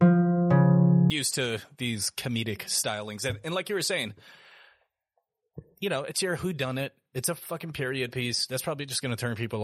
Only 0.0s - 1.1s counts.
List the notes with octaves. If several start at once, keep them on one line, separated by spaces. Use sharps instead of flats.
F3
C#3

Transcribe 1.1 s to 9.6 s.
used to these comedic stylings, and, and like you were saying, you know it's your who done it. It's a fucking period piece. That's probably just going to turn people